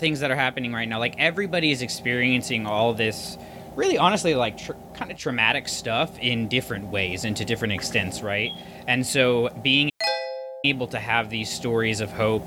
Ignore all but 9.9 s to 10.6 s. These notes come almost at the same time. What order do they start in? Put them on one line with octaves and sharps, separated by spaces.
E5 G#5 C5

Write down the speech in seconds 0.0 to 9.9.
things that are happening right now like everybody is experiencing all this really honestly like tr- kind of traumatic stuff in different ways and to different extents right? And so being